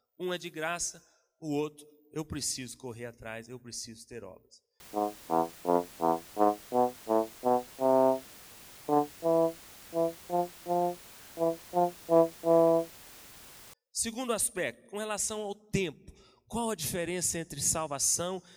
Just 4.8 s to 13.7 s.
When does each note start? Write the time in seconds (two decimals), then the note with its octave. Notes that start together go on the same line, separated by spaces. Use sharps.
4.94 G#2
5.30 E2
5.66 F2
6.01 E2
6.38 G#2
6.73 B2
7.09 A2
7.45 B2
7.81 C3
8.88 D3
9.24 E3
9.95 E3
10.31 F3
10.67 F3
11.38 E3
11.74 F3
12.10 E3
12.46 E3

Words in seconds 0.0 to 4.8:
Um é de graça, o outro eu preciso correr atrás, eu preciso ter obras.